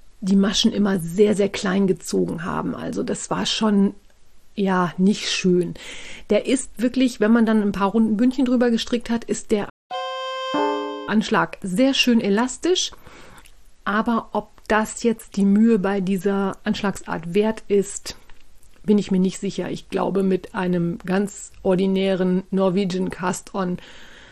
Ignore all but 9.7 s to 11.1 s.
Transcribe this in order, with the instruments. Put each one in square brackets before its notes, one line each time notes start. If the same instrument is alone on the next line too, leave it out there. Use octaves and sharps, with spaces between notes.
[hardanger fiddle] C5 [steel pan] F#5
[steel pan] D4 G#4